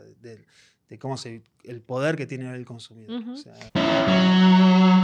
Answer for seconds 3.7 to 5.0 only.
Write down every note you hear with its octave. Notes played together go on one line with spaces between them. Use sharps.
C#4 E4
F#3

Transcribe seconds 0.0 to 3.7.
de, cómo se, el poder que tiene el consumidor.